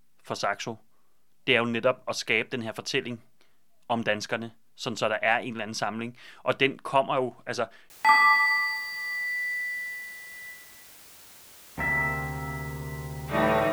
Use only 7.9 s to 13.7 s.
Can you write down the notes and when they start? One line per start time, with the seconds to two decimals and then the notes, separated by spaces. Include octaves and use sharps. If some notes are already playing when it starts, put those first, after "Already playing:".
8.05 A5 D6 B6
11.78 D2 C3 A#3 E5
13.31 A2 E3 G3 A3 D#4